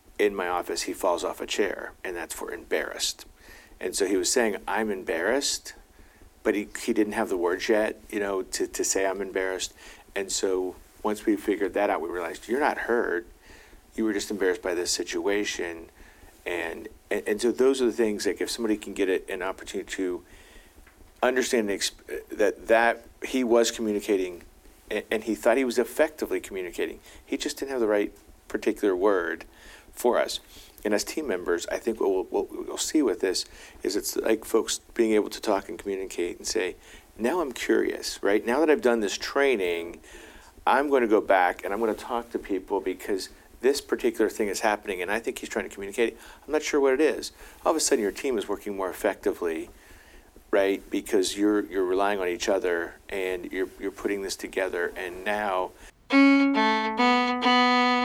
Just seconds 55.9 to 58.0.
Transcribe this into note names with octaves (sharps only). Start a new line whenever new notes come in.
C#4
A3
B3
B3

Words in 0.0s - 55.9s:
in my office, he falls off a chair, and that's for embarrassed. And so he was saying, I'm embarrassed, but he, he didn't have the words yet, you know, to, to say I'm embarrassed. And so once we figured that out, we realized, You're not hurt you were just embarrassed by this situation. And and, and so those are the things like if somebody can get an opportunity to understand that that he was communicating and, and he thought he was effectively communicating he just didn't have the right particular word for us. And as team members i think what we'll, what we'll see with this is it's like folks being able to talk and communicate and say now i'm curious right? Now that i've done this training i'm going to go back and i'm going to talk to people because this particular thing is happening, and I think he's trying to communicate. I'm not sure what it is. All of a sudden, your team is working more effectively, right? Because you're you're relying on each other, and you're you're putting this together. And now,